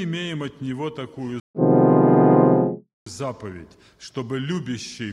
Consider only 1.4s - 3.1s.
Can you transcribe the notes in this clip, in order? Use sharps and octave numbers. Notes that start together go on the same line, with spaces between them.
C3 D#3 F3 F#3 G#3 B3